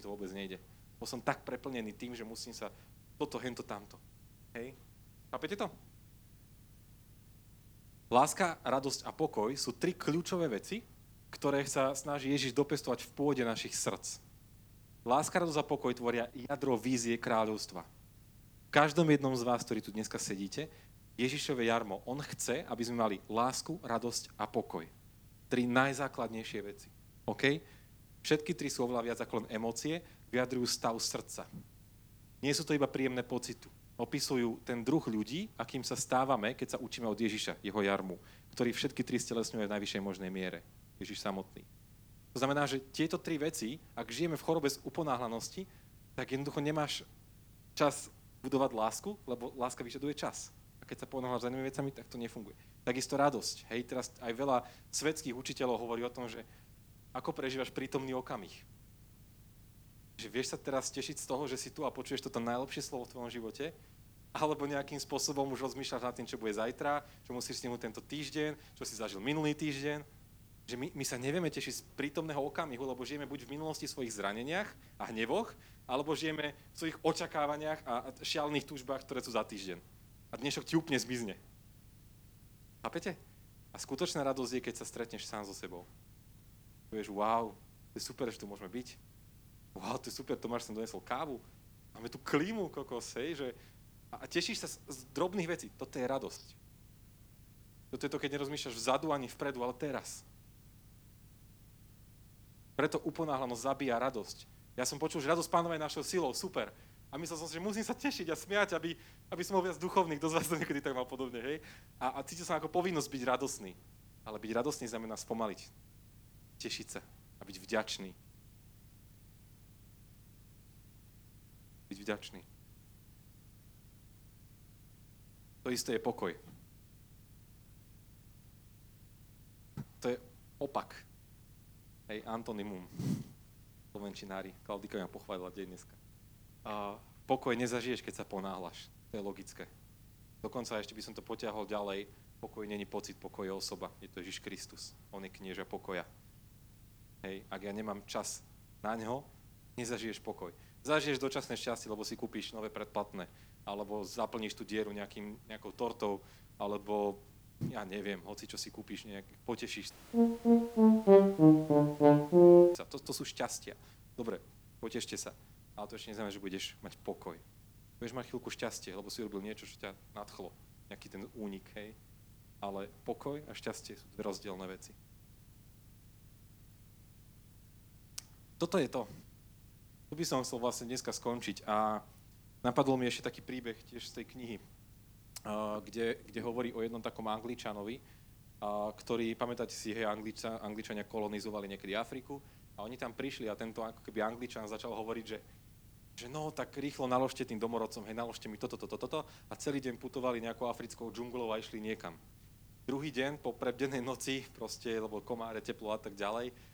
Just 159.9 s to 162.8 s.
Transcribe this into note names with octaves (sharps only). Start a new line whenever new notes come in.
A#3
A#3
A3
G3
D#3
D3
D3
F3